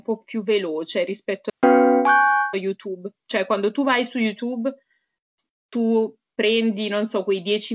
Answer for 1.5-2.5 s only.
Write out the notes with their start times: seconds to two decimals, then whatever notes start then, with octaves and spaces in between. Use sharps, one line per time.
1.63 B3 C#4 F#4 B4 F5 G5
2.05 G#5 C#6 F#6 G6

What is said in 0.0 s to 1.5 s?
po' più veloce rispetto